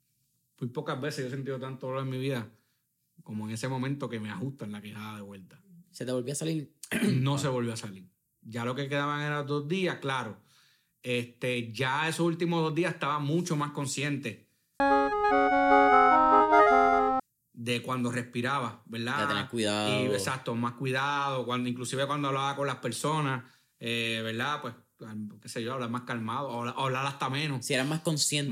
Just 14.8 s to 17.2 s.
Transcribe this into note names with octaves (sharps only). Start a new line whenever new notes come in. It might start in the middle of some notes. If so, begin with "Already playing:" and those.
Already playing: C#4 G#5
G#4
G#4
G#5
C#4 F#5
C#4
G#4
C4
D#4
G#4
G#4 F5
D#5
C4 F5
G#4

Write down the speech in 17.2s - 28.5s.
de cuando respiraba, ¿verdad? De tener cuidado. Y, exacto, más cuidado, cuando, inclusive cuando hablaba con las personas, eh, ¿verdad? Pues, qué sé yo, hablar más calmado, o hablar hasta menos. Si eras más consciente.